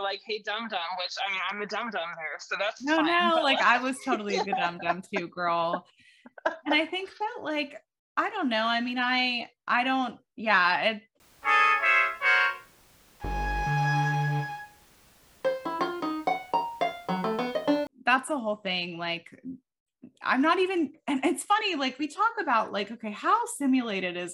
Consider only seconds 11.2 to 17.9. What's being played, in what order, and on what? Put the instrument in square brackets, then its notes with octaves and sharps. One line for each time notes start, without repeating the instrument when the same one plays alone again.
[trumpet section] C#4 D4 G#4 A4 C#5 G#5
F4 G#4 C5 C#5 E5
B3 F#4 A#4 C5 C#5
[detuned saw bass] G1 [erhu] G#5
[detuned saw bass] D3
[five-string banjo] C5
E4
F4
D#4
F#5
A#5
F5
F#3
A3
B3
D#5
D4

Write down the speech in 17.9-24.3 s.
that's the whole thing. Like I'm not even, and it's funny, like we talk about, like, okay, how simulated is